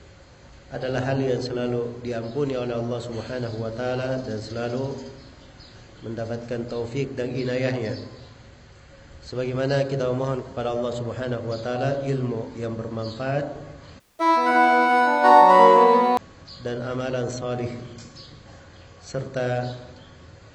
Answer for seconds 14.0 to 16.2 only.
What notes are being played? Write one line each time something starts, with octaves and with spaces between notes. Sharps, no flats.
E4 E5
B3
F#5
E4
B3
B3
D4
F#4 A#5
F#3
B5
A#3
B3
B3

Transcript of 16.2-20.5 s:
dan amalan salih serta